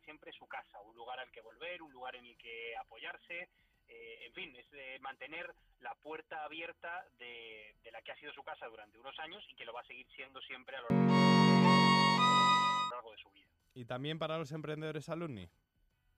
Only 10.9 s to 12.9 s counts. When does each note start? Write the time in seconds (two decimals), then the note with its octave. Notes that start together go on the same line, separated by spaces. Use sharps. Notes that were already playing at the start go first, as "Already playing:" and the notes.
Already playing: C#3 F#3 A#3
11.11 A#5 C#6
11.65 A#5 C#6
12.20 B5 D#6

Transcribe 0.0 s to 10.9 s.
siempre su casa, un lugar al que volver, un lugar en el que apoyarse, eh, en fin, es de mantener la puerta abierta de, de la que ha sido su casa durante unos años y que lo va a seguir siendo siempre a lo